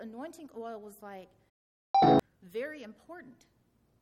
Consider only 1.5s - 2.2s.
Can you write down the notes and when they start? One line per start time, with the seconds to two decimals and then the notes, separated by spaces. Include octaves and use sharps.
1.94 G5
2.02 C#3 E3 A3 F#5